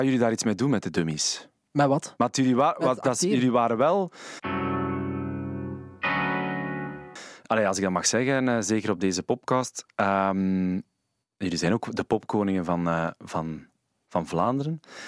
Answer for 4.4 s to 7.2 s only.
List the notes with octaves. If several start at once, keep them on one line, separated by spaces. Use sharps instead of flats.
C2 F#2 F#3 A3
D2 F#3 C#4 A4 B4 D#5